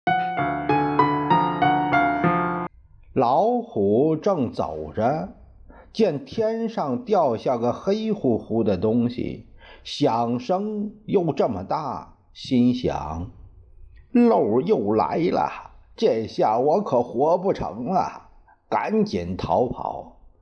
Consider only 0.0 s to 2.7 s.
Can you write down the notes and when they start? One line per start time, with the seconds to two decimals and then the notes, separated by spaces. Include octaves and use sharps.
0.07 F3 F#5
0.37 D2 F5
0.69 D3 G#5
0.99 D3 B5
1.30 F3 A#5
1.62 D2 F#5
1.92 D2 F5
2.24 F3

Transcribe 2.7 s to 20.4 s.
老虎正走着，见天上掉下个黑乎乎的东西。响声又这么大，心想：漏又来了，这下我可活不成了！赶紧逃跑。